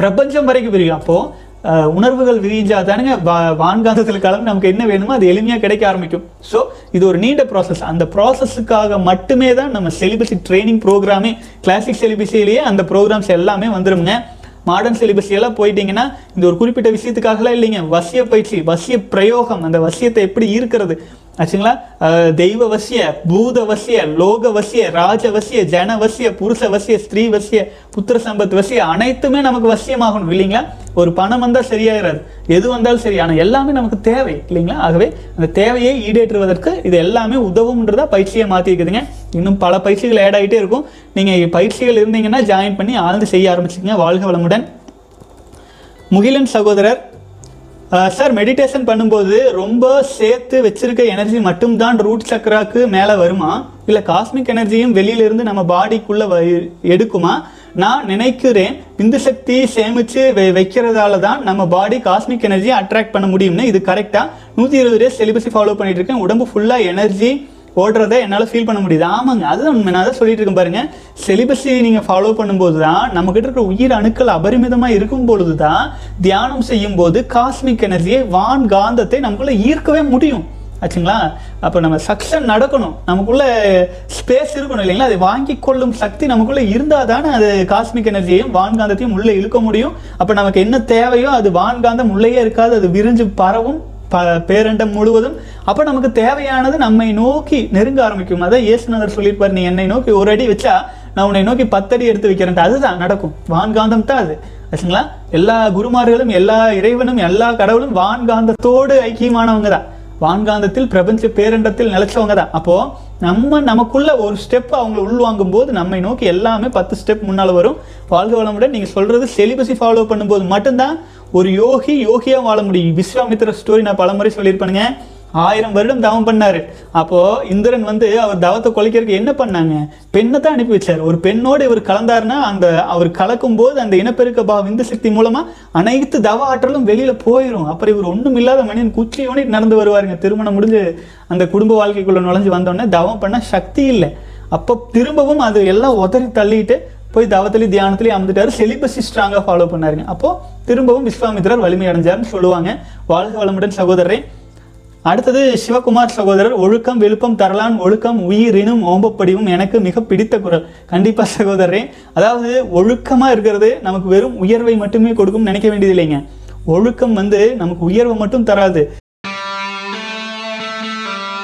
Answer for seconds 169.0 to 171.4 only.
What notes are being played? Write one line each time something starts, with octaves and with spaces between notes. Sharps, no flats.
G3
A3
A3
A3
G3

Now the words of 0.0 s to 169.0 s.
பிரபஞ்சம் வரைக்கும் விரியும் அப்போ உணர்வுகள் விரிஞ்சால் தானுங்க வா- வான்காந்தத்தில் கலந்து நமக்கு என்ன வேணுமோ அது எளிமையாக கிடைக்க ஆரம்பிக்கும். ஸோ இது ஒரு நீண்ட ப்ராசஸ் அந்த ப்ராசஸுக்காக மட்டுமே தான் நம்ம செலிபஸி ட்ரைனிங் ப்ரோக்ராமே கிளாசிக் செலிபஸிலேயே அந்த ப்ரோக்ராம்ஸ் எல்லாமே வந்துருங்க மாடர்ன் சிலிபஸ் எல்லாம் போயிட்டீங்கன்னா இந்த ஒரு குறிப்பிட்ட விஷயத்துக்காகலாம் இல்லைங்க. வசிய பயிற்சி வசிய பிரயோகம் அந்த வசியத்தை எப்படி ஈர்க்கிறது? ஆச்சுங்களா? தெய்வ வசிய பூத வசிய லோக வசிய ராஜ வசிய ஜன வசிய புருஷ வசிய ஸ்திரீ வசிய புத்திர சம்பத் வசிய அனைத்துமே நமக்கு வசியமாகணும் இல்லைங்களா? ஒரு பணம் வந்தால் சரியாயிராது. எது வந்தாலும் சரி. ஆனால் எல்லாமே நமக்கு தேவை இல்லைங்களா? ஆகவே அந்த தேவையை ஈடேற்றுவதற்கு இது எல்லாமே உதவும்ன்றதா பயிற்சியை மாற்றிருக்குதுங்க இன்னும் பல பயிற்சிகள் ஆட் ஆகிட்டே இருக்கும். நீங்கள் பயிற்சிகள் இருந்தீங்கன்னா ஜாயின் பண்ணி ஆழ்ந்து செய்ய ஆரம்பிச்சிங்க வாழ்க வளமுடன். முகிலன் சகோதரர் சார் மெடிடேஷன் பண்ணும்போது ரொம்ப சேர்த்து வச்சிருக்க எனர்ஜி மட்டும்தான் ரூட் சக்கராக்கு மேலே வருமா? இல்லை காஸ்மிக் எனர்ஜியும் வெளியிலிருந்து நம்ம பாடிக்குள்ளே எடுக்குமா? நான் நினைக்கிறேன் இந்து சக்தி சேமித்து வை- வைக்கிறதால தான் நம்ம பாடி காஸ்மிக் எனர்ஜியை அட்ராக்ட் பண்ண முடியும்னு. இது கரெக்டாக நூற்றி இருபது டேஸ் செலிபஸை ஃபாலோ பண்ணிட்டு இருக்கேன். உடம்பு ஃபுல்லாக எனர்ஜி ஓடுறதை என்னால் ஃபீல் பண்ண முடியுது. ஆமாங்க அதுதான் உண்மை. நான் தான் சொல்லிட்டு இருக்கேன் பாருங்க. செலிபஸை நீங்கள் ஃபாலோ பண்ணும்போது தான் நம்மக்கிட்ட இருக்கிற உயிர் அணுக்கள் அபரிமிதமாக இருக்கும் பொழுது தான் தியானம் செய்யும் போது காஸ்மிக் எனர்ஜியை வான் காந்தத்தை நமக்குள்ள ஈர்க்கவே முடியும். ஆச்சுங்களா? அப்போ நம்ம சக்ஷன் நடக்கணும். நமக்குள்ள ஸ்பேஸ் இருக்கணும் இல்லைங்களா? அதை வாங்கி கொள்ளும் சக்தி நமக்குள்ள இருந்தால் தானே அது காஸ்மிக் எனர்ஜியையும் வான்காந்தத்தையும் உள்ளே இழுக்க முடியும். அப்போ நமக்கு என்ன தேவையோ அது வான்காந்தம் உள்ளேயே இருக்காது. அது விரிஞ்சு பரவும். ப பேரண்டம் முழுவதும். அப்போ நமக்கு தேவையானது நம்மை நோக்கி நெருங்க ஆரம்பிக்கும். அதான் இயேசுநாதர் சொல்லியிருப்பார் நீ என்னை நோக்கி ஒரு அடி வச்சா நான் உன்னை நோக்கி பத்தடி எடுத்து வைக்கிறேன் அதுதான் நடக்கும். வான்காந்தம் தான் அது. ஆச்சுங்களா? எல்லா குருமார்களும் எல்லா இறைவனும் எல்லா கடவுளும் வான்காந்தத்தோடு ஐக்கியமானவங்க தான். வான்காந்தத்தில் பிரபஞ்ச பேரண்டத்தில் நிலைச்சவங்க தான். அப்போ நம்ம நமக்குள்ள ஒரு ஸ்டெப் அவங்கள உள்வாங்கும் போது நம்மை நோக்கி எல்லாமே பத்து ஸ்டெப் முன்னால வரும். வாழ்க வளமுடன். நீங்க சொல்றது செலிபஸை ஃபாலோ பண்ணும்போது மட்டும்தான் ஒரு யோகி யோகியா வாழ முடியும். விஸ்வாமித்திர ஸ்டோரி நான் பலமுறை சொல்லியிருப்பேனுங்க. ஆயிரம் வருடம் தவம் பண்ணார். அப்போது இந்திரன் வந்து அவர் தவத்தை குலைக்கிறதுக்கு என்ன பண்ணாங்க? பெண்ணை தான் அனுப்பி வச்சார். ஒரு பெண்ணோடு இவர் கலந்தாருன்னா அந்த அவர் கலக்கும் போது அந்த இனப்பெருக்க பாவம் இந்த சக்தி மூலமாக அனைத்து தவ ஆற்றலும் வெளியில் போயிடும் அப்புறம் இவர் ஒன்றும் இல்லாத மனிதன் குச்சியோனே நடந்து வருவாருங்க. திருமணம் முடிஞ்சு அந்த குடும்ப வாழ்க்கைக்குள்ளே நுழைஞ்சு வந்தோடனே தவம் பண்ண சக்தி இல்லை. அப்போ திரும்பவும் அது எல்லாம் உதறி தள்ளிட்டு போய் தவத்திலையும் தியானத்திலையும் அமர்ந்துட்டாரு. செலிபஸி ஸ்ட்ராங்காக ஃபாலோ பண்ணாருங்க. அப்போ திரும்பவும் விஸ்வாமித்திரர் வலிமை அடைஞ்சாருன்னு சொல்லுவாங்க. வாழ்க வளமுடன் சகோதரரே. அடுத்தது சிவகுமார் சகோதரர் ஒழுக்கம் விழுப்பம் தரலான் ஒழுக்கம் உயிரினும் ஓம்பப்படிவும் எனக்கு மிக பிடித்த குரல். கண்டிப்பாக சகோதரரே. அதாவது ஒழுக்கமாக இருக்கிறது நமக்கு வெறும் உயர்வை மட்டுமே கொடுக்கும் நினைக்க வேண்டியது இல்லைங்க ஒழுக்கம் வந்து நமக்கு உயர்வை மட்டும் தராது.